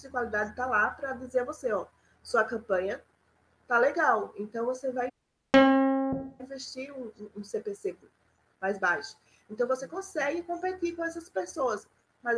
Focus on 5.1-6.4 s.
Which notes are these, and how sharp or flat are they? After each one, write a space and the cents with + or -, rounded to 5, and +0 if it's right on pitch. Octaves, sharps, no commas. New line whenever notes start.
C4 +45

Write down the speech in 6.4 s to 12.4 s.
investir um, um CPC mais baixo. Então você consegue competir com essas pessoas, mas